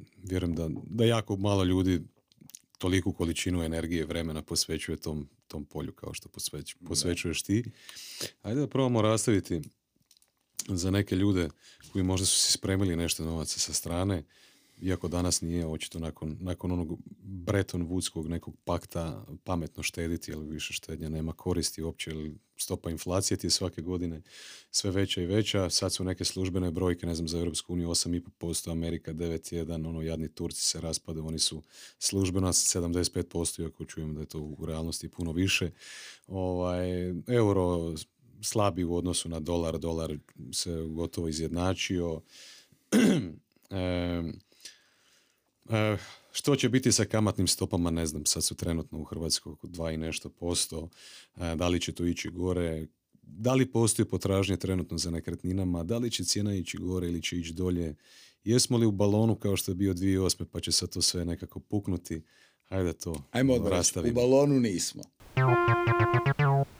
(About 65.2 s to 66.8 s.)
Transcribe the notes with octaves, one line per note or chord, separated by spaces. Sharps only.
C3
B2 F4
A#2
A#2 F4
A2
B2
C#3
D3
C#3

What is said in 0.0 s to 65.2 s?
vjerujem da, da jako malo ljudi toliku količinu energije vremena posvećuje tom, tom polju kao što posveć, posvećuješ ti. Ajde da probamo rastaviti za neke ljude koji možda su si spremili nešto novaca sa strane iako danas nije očito nakon, nakon onog Bretton Woodskog nekog pakta pametno štediti, jer više štednja nema koristi uopće, jer stopa inflacije ti je svake godine sve veća i veća, sad su neke službene brojke, ne znam, za Europsku uniju 8,5%, Amerika 9,1%, ono jadni Turci se raspade, oni su službeno 75%, iako čujemo da je to u realnosti puno više. Ovaj, euro slabi u odnosu na dolar, dolar se gotovo izjednačio. E, što će biti sa kamatnim stopama, ne znam, sad su trenutno u Hrvatskoj oko 2 i nešto posto, e, da li će to ići gore, da li postoji potražnje trenutno za nekretninama, da li će cijena ići gore ili će ići dolje, jesmo li u balonu kao što je bio 2008. pa će sad to sve nekako puknuti, hajde to Ajmo u balonu nismo.